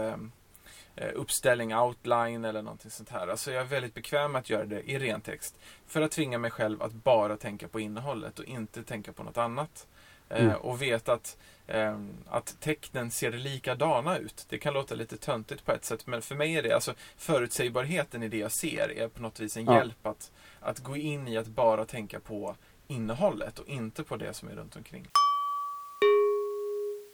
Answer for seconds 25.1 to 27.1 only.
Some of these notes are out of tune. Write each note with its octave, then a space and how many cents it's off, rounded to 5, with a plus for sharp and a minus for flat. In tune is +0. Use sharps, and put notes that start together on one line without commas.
D6 -40
G#4 -15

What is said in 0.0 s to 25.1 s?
eh, eh uppställning, outline eller någonting sånt här. Alltså jag är väldigt bekväm med att göra det i ren text. För att tvinga mig själv att bara tänka på innehållet och inte tänka på något annat. Eh, mm. och veta att, eh, att tecknen ser likadana ut. Det kan låta lite töntigt på ett sätt, men för mig är det alltså förutsägbarheten i det jag ser är på något vis en ja. hjälp att, att gå in i att bara tänka på innehållet och inte på det som är runt omkring.